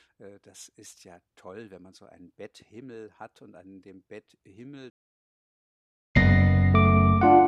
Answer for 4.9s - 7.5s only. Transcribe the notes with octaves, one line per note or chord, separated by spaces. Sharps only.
F#1 F#2 B3 A#6 C7
A3 D6
D4 F4 F#5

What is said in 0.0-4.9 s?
äh, das ist ja toll, wenn man so einen Betthimmel hat und an dem Betthimmel